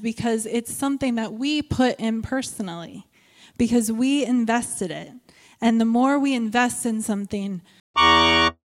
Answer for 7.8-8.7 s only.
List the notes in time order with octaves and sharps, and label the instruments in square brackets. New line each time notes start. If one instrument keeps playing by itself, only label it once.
[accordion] E2 A#5 C#6 D6 F#6